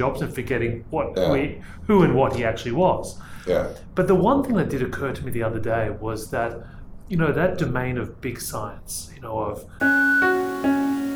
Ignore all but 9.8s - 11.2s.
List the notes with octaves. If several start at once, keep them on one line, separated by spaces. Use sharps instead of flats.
C#4 F#6
F#4
C#4